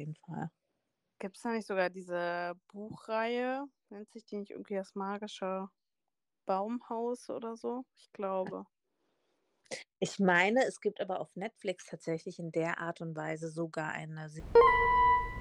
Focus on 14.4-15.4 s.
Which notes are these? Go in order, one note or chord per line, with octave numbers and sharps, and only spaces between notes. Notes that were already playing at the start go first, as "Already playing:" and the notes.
A#4
C6
B5